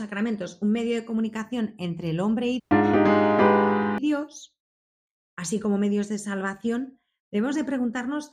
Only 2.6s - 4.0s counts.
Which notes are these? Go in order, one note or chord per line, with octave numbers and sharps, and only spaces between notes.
G#2 D4 F4
F4
D#4 G4
G#3
G#3 G4 B4